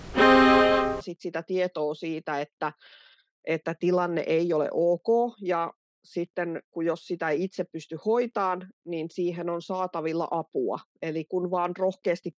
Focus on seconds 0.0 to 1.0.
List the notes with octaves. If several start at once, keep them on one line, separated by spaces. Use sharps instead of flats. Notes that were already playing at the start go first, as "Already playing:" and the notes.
C4 G4 G#4 D#5